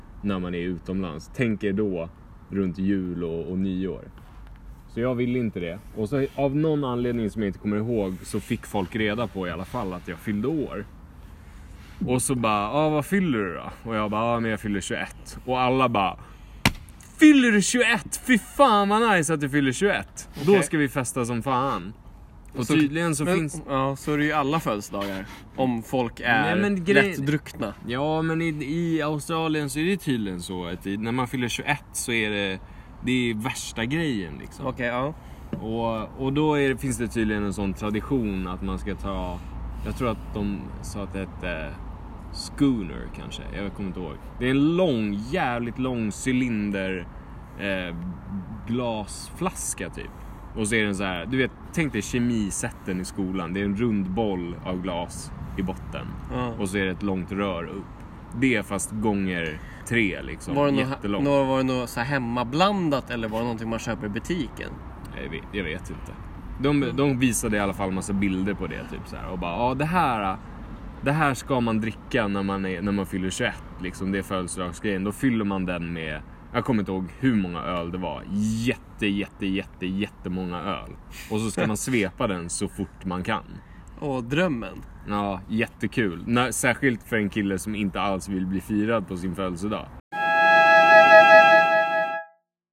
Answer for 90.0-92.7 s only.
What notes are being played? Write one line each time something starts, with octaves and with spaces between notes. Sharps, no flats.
E5 G#5